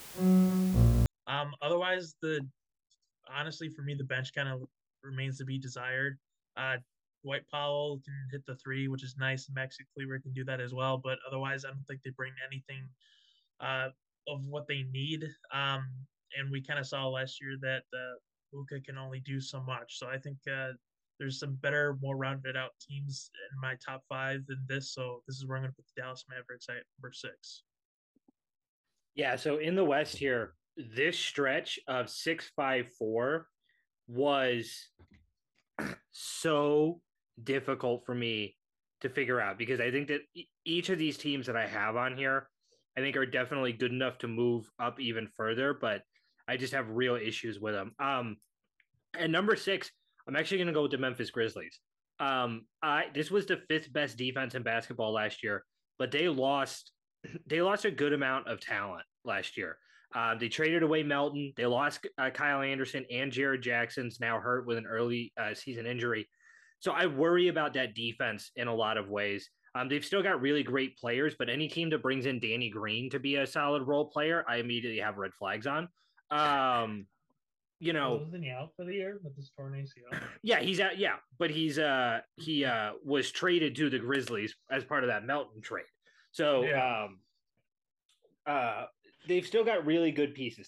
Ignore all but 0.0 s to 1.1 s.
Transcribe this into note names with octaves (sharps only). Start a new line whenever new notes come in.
F#3
A#1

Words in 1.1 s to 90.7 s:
Um, otherwise, the honestly for me, the bench kind of remains to be desired. Uh, Dwight Powell can hit the three, which is nice. Maxi Kleber can do that as well, but otherwise, I don't think they bring anything uh, of what they need. Um, and we kind of saw last year that uh, Luka can only do so much. So I think uh, there's some better, more rounded out teams in my top five than this. So this is where I'm going to put the Dallas Mavericks at number six. Yeah. So in the West here, this stretch of six five four was so difficult for me to figure out because I think that each of these teams that I have on here, I think are definitely good enough to move up even further. But I just have real issues with them. Um, and number six, I'm actually going to go with the Memphis Grizzlies. Um, I this was the fifth best defense in basketball last year, but they lost they lost a good amount of talent last year. Uh, they traded away Melton. They lost uh, Kyle Anderson and Jaren Jackson's now hurt with an early uh, season injury. So I worry about that defense in a lot of ways. Um, they've still got really great players, but any team that brings in Danny Green to be a solid role player, I immediately have red flags on. Um, you know, wasn't he out for the year with this torn ACL? Yeah, he's out. Yeah, but he's uh he uh was traded to the Grizzlies as part of that Melton trade. So yeah. um, uh, they've still got really good pieces.